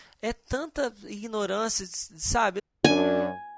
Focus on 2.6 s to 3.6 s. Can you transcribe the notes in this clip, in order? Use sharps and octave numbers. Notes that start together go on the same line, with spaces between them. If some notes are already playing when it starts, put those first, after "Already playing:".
F#2 D4 G#5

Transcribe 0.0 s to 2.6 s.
é tanta ignorância, sabe?